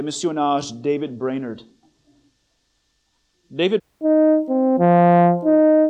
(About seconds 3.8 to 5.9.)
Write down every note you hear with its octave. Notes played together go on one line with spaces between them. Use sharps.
D#4
C4
F3
D#4